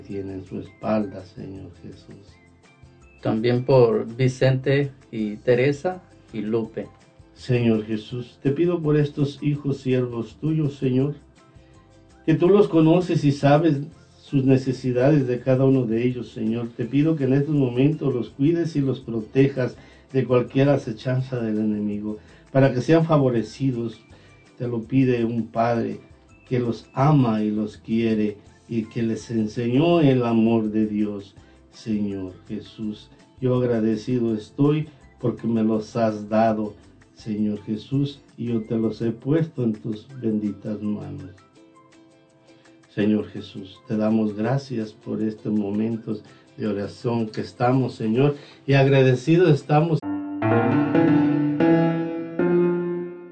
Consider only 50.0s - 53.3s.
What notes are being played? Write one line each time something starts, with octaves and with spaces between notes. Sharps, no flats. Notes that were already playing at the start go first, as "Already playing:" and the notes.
G2
A2
A#2
C3
D3
E3
D3
E3
F3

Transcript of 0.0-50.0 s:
tiene en su espalda, Señor Jesús. También por Vicente y Teresa y Lupe. Señor Jesús, te pido por estos hijos siervos tuyos, Señor, que tú los conoces y sabes sus necesidades de cada uno de ellos, Señor. Te pido que en estos momentos los cuides y los protejas de cualquier acechanza del enemigo, para que sean favorecidos. Te lo pide un Padre que los ama y los quiere y que les enseñó el amor de Dios, Señor Jesús. Yo agradecido estoy porque me los has dado, Señor Jesús, y yo te los he puesto en tus benditas manos. Señor Jesús, te damos gracias por estos momentos de oración que estamos, Señor, y agradecidos estamos,